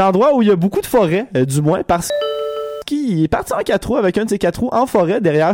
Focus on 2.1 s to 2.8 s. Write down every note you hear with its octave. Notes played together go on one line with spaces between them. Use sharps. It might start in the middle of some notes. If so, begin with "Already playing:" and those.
Already playing: D5
A4
A4
A4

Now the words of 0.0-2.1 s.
endroit où il y a beaucoup de forêt, euh, du moins, parce